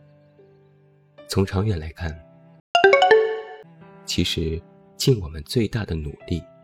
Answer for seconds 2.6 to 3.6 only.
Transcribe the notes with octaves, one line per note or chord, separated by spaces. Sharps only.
F5
G4
C#5
F#5
A4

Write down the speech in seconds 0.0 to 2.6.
从长远来看，